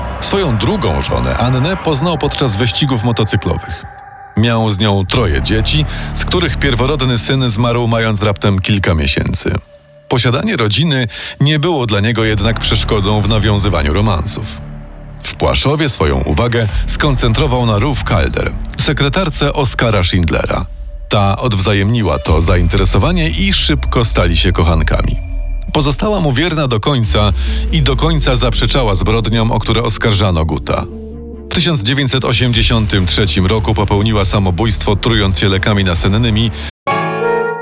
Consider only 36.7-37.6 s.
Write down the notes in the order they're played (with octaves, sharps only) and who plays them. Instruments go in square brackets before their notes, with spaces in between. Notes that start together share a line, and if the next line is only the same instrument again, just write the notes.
[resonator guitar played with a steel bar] E3 C#5 [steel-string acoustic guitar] A3 F4 F#4 [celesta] G5 G#5 C#6
[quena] A#4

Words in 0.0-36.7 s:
Swoją drugą żonę, Annę, poznał podczas wyścigów motocyklowych. Miał z nią troje dzieci, z których pierworodny syn zmarł mając raptem kilka miesięcy. Posiadanie rodziny nie było dla niego jednak przeszkodą w nawiązywaniu romansów. W Płaszowie swoją uwagę skoncentrował na Ruth Calder, sekretarce Oskara Schindlera. Ta odwzajemniła to zainteresowanie i szybko stali się kochankami. Pozostała mu wierna do końca i do końca zaprzeczała zbrodniom, o które oskarżano Guta. W 1983 roku popełniła samobójstwo, trując się lekami nasennymi,